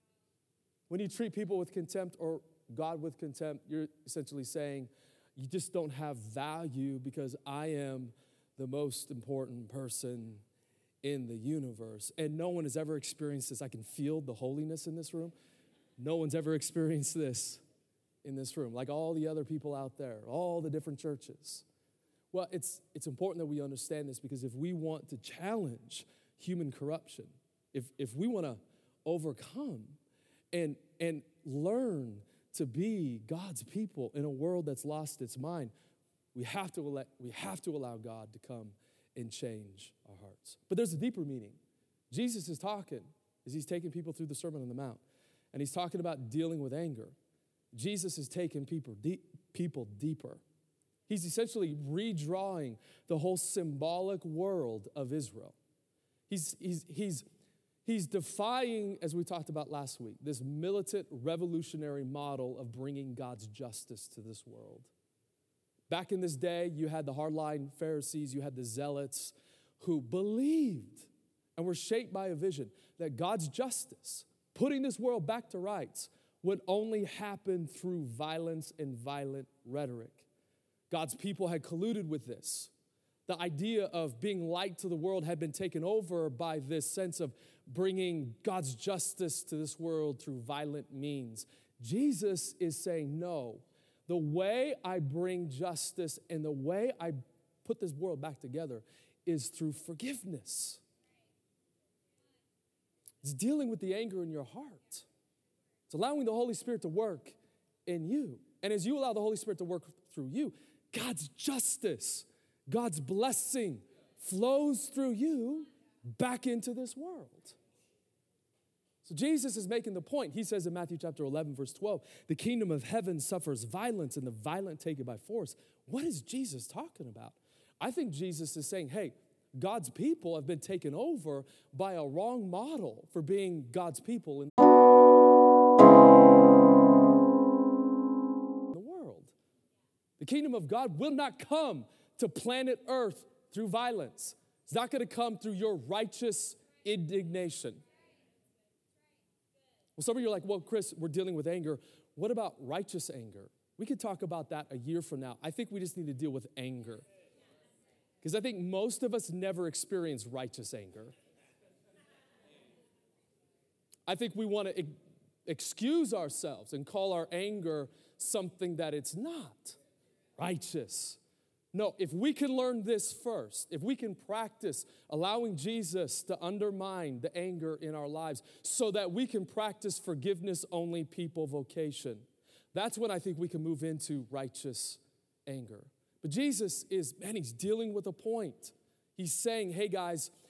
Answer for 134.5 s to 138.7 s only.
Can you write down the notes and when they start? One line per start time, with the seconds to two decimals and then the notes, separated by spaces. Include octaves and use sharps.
134.58 B3 D4 F#4
135.78 C#3 E3 G#3 C4